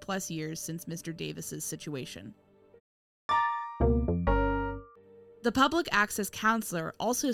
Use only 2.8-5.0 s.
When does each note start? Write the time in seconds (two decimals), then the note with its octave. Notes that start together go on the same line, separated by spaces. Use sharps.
3.29 A#5 D6 A6
3.80 C#2 B2 A#3
4.08 F2
4.27 G1 C#4 A#4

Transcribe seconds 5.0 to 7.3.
The public access counselor also